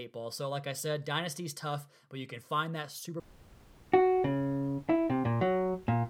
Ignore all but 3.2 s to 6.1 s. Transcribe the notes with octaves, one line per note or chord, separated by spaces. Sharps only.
F#4
C#3
E4
C3
A#2
F#3
A#2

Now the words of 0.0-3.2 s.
eight ball. So, like I said, dynasty's tough, but you can find that Super